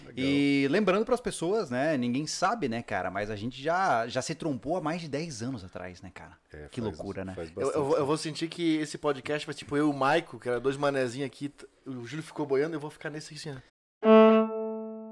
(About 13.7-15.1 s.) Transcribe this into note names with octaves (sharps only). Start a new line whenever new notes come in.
A3